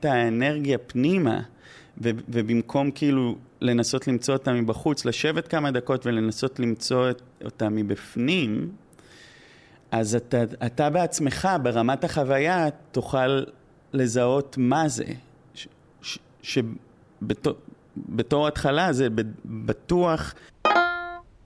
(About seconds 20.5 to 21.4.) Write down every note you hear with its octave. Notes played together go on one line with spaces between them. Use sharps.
D#5
G#4
F4